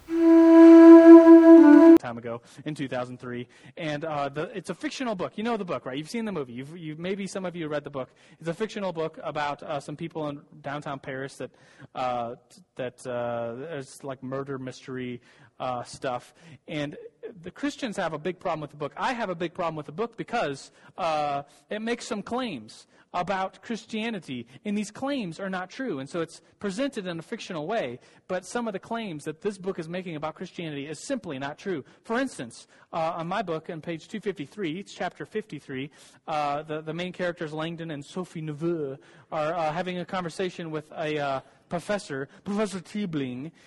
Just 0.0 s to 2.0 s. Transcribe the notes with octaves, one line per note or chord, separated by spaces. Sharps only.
E4
D4
E4